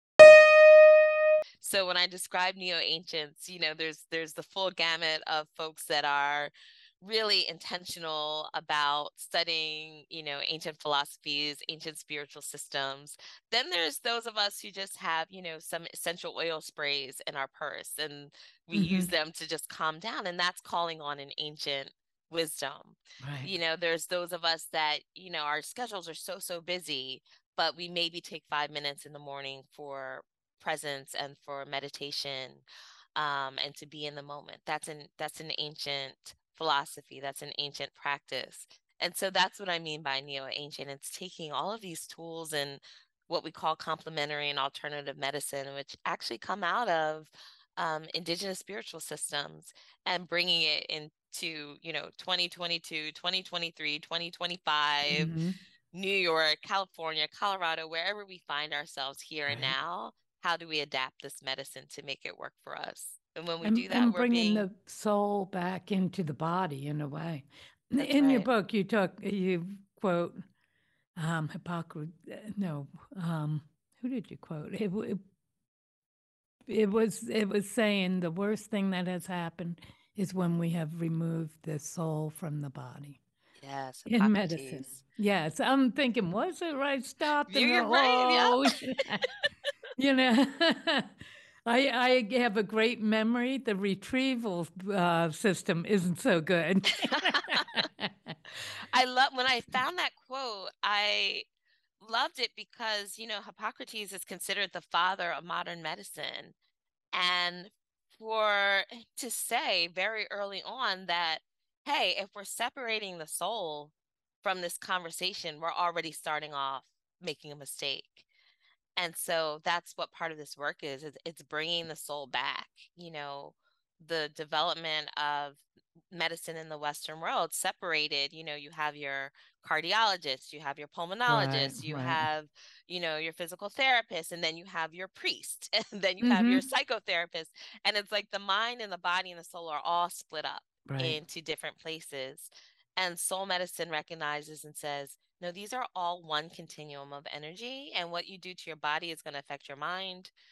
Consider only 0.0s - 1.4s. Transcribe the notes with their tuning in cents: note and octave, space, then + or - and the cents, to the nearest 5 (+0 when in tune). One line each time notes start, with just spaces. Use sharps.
D#5 -15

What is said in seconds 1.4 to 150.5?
so when i describe neo ancients you know there's there's the full gamut of folks that are really intentional about studying, you know, ancient philosophies, ancient spiritual systems. Then there's those of us who just have, you know, some essential oil sprays in our purse and we mm-hmm. use them to just calm down. And that's calling on an ancient wisdom. Right. You know, there's those of us that, you know, our schedules are so, so busy, but we maybe take five minutes in the morning for presence and for meditation um, and to be in the moment. That's an that's an ancient philosophy, that's an ancient practice. And so that's what I mean by neo ancient. It's taking all of these tools and what we call complementary and alternative medicine, which actually come out of um, indigenous spiritual systems and bringing it into, you know, 2022, 2023, 2025, mm-hmm. New York, California, Colorado, wherever we find ourselves here right. and now. How do we adapt this medicine to make it work for us? And when we and, do that, and bringing being... the soul back into the body in a way. That's in right. your book, you talk, you quote um, Hippocrates. No, um, who did you quote? It, it, it was it was saying the worst thing that has happened is when we have removed the soul from the body. Yes, Hippocrates. in medicine. Yes, I'm thinking, was it right? Stop. You're right. Yeah. you know. I, I have a great memory. The retrieval uh, system isn't so good. I love when I found that quote, I loved it because, you know, Hippocrates is considered the father of modern medicine. And for to say very early on that, hey, if we're separating the soul from this conversation, we're already starting off making a mistake and so that's what part of this work is, is it's bringing the soul back you know the development of medicine in the western world separated you know you have your cardiologist you have your pulmonologist right, you right. have you know your physical therapist and then you have your priest and then you mm-hmm. have your mm-hmm. psychotherapist and it's like the mind and the body and the soul are all split up right. into different places and soul medicine recognizes and says no, these are all one continuum of energy. And what you do to your body is going to affect your mind.